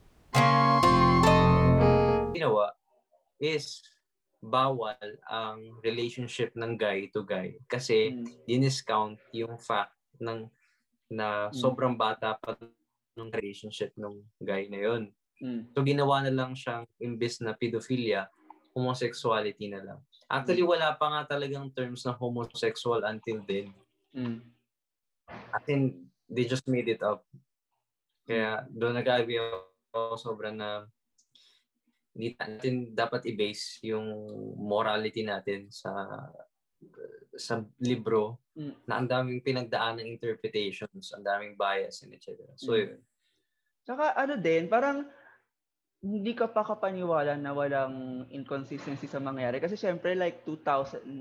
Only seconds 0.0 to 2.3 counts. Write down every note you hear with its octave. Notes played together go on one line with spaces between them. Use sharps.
C#3 A#3 C#4 C6 C#6
F1 C3 C4 F4
A4 D#5
A#3 G#4